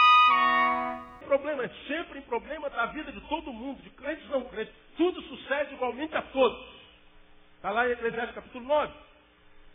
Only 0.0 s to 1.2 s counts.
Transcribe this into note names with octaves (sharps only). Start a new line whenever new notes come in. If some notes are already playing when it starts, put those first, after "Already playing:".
Already playing: B5 D#6
B3 E4 A#5 C#6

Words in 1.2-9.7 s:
problema, é sempre em problema da vida de todo mundo, de crentes não crentes. Tudo sucede igualmente a todos. Está lá em Eclesiastes capítulo 9.